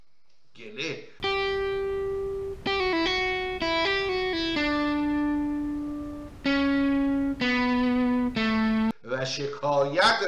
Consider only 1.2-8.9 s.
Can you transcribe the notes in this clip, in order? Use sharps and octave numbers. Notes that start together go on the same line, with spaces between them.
G4
G4
F#4
E4
F#4
E4
G4
F#4
E4
D4
C#4
B3
A3